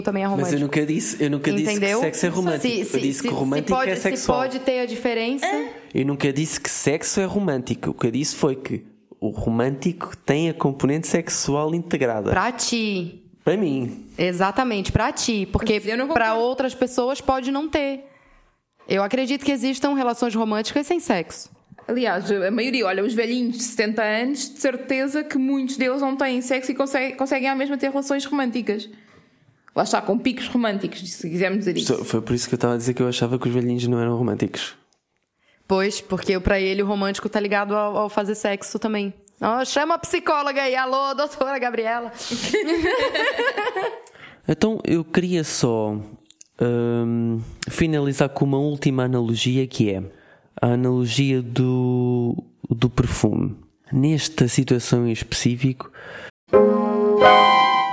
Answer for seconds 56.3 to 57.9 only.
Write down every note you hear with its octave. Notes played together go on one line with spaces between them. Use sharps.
G#3 A#3 C5
C5 D#5 F#5 G5 B5 C6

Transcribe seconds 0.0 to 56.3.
também é romântico? Mas eu nunca disse, eu nunca disse que sexo é romântico. Se, se, eu disse se, que romântico pode, é sexual. Se pode ter a diferença. Eu nunca disse que sexo é romântico. O que eu disse foi que o romântico tem a componente sexual integrada. Pra ti. Para mim. Exatamente, pra ti. Porque concordo. outras pessoas pode não ter. Eu acredito que existam relações românticas sem sexo. Aliás, a maioria, olha, os velhinhos de 70 anos, de certeza que muitos deles não têm sexo e conseguem, conseguem à mesma ter relações românticas. Lá está, com picos românticos, se quisermos dizer isso. Foi por isso que eu estava a dizer que eu achava que os velhinhos não eram românticos. Pois, porque pra ele o romântico tá ligado ao, ao fazer sexo também. Ó, chama a psicóloga aí. Alô, doutora Gabriela. Então eu queria só hum, finalizar com uma última analogia que é a analogia do, do perfume. Nesta situação em específico,